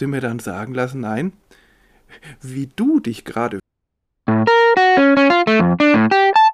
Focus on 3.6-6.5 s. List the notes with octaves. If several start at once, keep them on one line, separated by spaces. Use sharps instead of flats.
A2
A#4
F#4
C#4
C#4
F4
A3
F2
D4
A2
G4
A5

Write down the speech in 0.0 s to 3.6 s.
mir dann sagen lassen, nein, wie du dich gerade